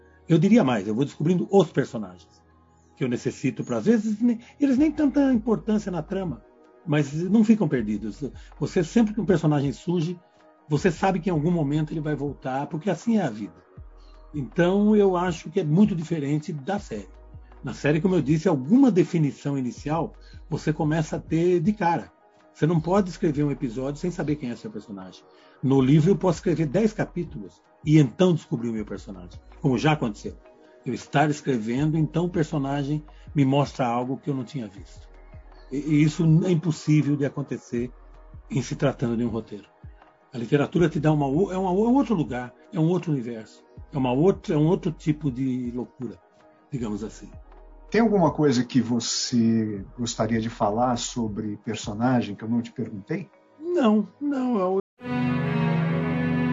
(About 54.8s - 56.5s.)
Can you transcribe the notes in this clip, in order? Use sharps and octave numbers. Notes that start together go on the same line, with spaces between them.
F#2 C#3 E3 B3
A#3
B3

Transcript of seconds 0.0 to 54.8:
Eu diria mais, eu vou descobrindo os personagens que eu necessito para às vezes eles nem tanta importância na trama, mas não ficam perdidos. Você sempre que um personagem surge, você sabe que em algum momento ele vai voltar, porque assim é a vida. Então eu acho que é muito diferente da série. Na série, como eu disse, alguma definição inicial você começa a ter de cara. Você não pode escrever um episódio sem saber quem é seu personagem. No livro eu posso escrever 10 capítulos e então descobrir o meu personagem, como já aconteceu. Eu estar escrevendo, então o personagem me mostra algo que eu não tinha visto. E isso é impossível de acontecer em se tratando de um roteiro. A literatura te dá uma, é, uma, é um outro lugar, é um outro universo, é, uma outra, é um outro tipo de loucura, digamos assim. Tem alguma coisa que você gostaria de falar sobre personagem que eu não te perguntei? Não, não.